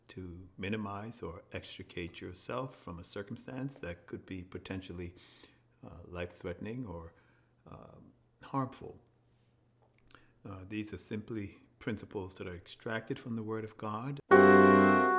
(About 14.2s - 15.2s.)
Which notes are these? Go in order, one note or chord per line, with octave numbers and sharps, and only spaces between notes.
G2 A3 A#3 C4 F#4 G4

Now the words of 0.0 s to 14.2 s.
to minimize or extricate yourself from a circumstance that could be potentially uh, life threatening or uh, harmful. Uh, these are simply principles that are extracted from the Word of God